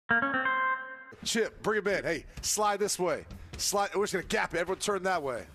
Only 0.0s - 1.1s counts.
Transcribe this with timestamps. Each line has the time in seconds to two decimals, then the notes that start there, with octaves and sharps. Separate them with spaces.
0.11 A#3
0.22 C#4
0.34 C4
0.45 C5